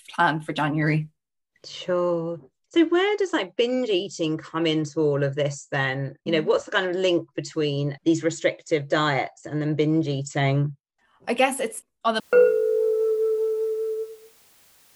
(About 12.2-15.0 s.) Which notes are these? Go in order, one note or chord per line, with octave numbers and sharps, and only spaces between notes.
A4 B4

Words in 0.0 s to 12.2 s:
plan for January. Sure. So where does like binge eating come into all of this then? You know, mm. what's the kind of link between these restrictive diets and then binge eating? I guess it's on the